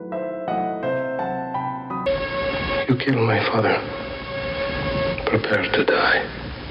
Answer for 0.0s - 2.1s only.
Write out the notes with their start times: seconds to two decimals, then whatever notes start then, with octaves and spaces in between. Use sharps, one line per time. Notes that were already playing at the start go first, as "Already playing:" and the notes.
Already playing: D#3 F#3 A3 E4 B4
0.12 D#3 C5 E5
0.47 F#3 A3 E4 D#5 F#5
0.83 C3 C5 E5
1.19 F#3 C4 F#5 A5
1.54 C3 G5 B5
1.90 F#3 B5 D#6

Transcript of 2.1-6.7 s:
You killed my father. Prepare to die.